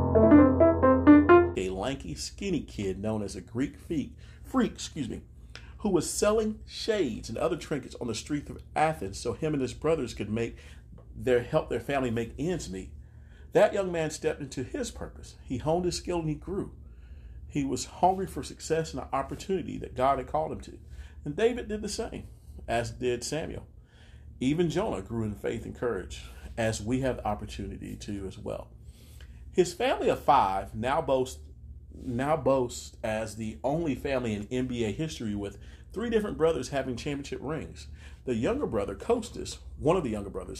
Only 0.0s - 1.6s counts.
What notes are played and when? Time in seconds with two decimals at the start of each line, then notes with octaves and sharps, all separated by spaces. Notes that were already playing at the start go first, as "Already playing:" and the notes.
Already playing: F1 E2 C3
0.15 A3
0.23 E4
0.31 D4
0.38 C4
0.60 E4
0.83 C4
1.07 D4
1.29 F4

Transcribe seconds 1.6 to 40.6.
a lanky, skinny kid known as a Greek freak, freak, excuse me, who was selling shades and other trinkets on the streets of Athens so him and his brothers could make their help their family make ends meet. That young man stepped into his purpose. He honed his skill and he grew. He was hungry for success and the opportunity that God had called him to. And David did the same, as did Samuel. Even Jonah grew in faith and courage, as we have the opportunity to as well. His family of five now boasts now boasts as the only family in NBA history with three different brothers having championship rings. The younger brother, Kostas, one of the younger brothers,